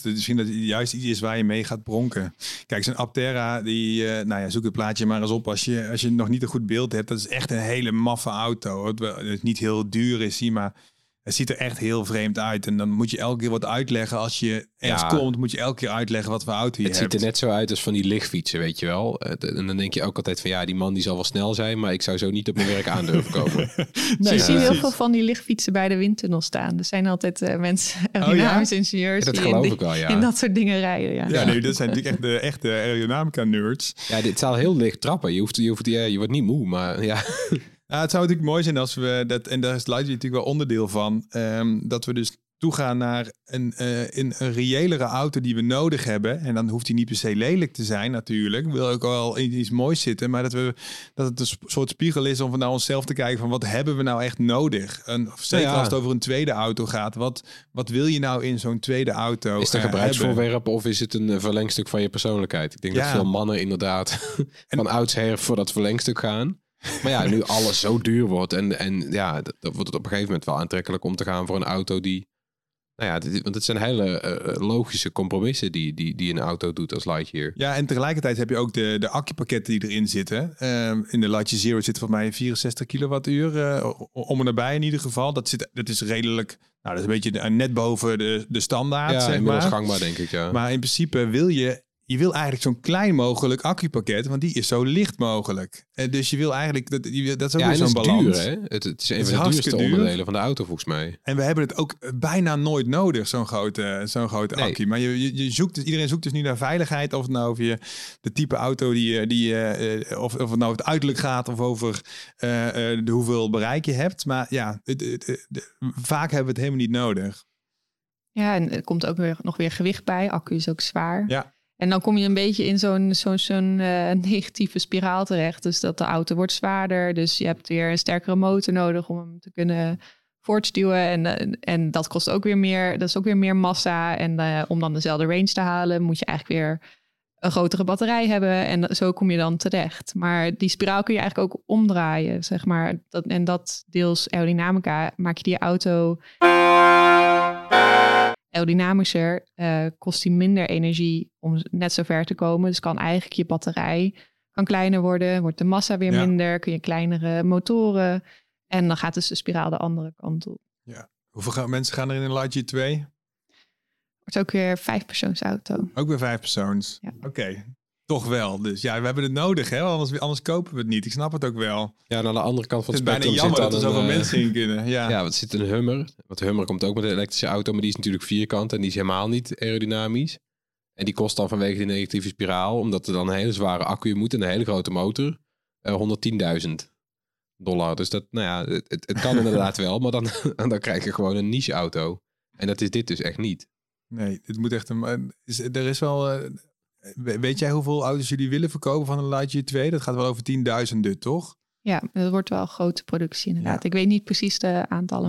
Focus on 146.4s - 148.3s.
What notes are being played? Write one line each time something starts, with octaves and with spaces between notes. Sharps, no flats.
F3 C4 F4
A#2 G#3 C4 F#5